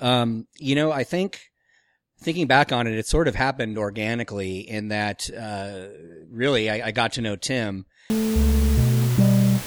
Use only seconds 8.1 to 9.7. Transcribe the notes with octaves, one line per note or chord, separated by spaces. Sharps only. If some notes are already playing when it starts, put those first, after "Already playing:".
Already playing: A3
C#2
B2
B2 G3